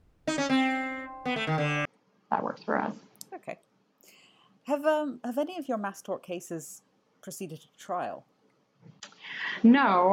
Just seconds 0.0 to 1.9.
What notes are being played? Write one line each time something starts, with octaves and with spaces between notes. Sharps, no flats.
D#4
C#4
C4
B3
A3
D#3
D3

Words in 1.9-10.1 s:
that works for us. Okay. Have um have any of your mass tort cases proceeded to trial? No.